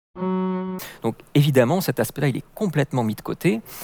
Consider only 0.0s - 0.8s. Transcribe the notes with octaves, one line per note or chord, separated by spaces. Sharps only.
F#3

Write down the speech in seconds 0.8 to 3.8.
Donc évidemment, cet aspect-là, il est complètement mis de côté.